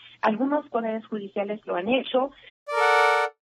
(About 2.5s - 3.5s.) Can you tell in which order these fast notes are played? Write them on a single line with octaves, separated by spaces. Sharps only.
D5 A#4 A4 F#5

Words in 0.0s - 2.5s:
Algunos poderes judiciales lo han hecho.